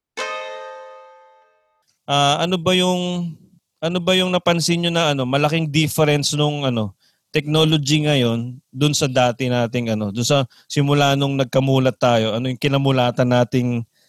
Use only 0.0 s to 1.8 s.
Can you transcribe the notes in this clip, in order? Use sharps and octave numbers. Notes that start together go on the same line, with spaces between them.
A4 C5 D#5 D#6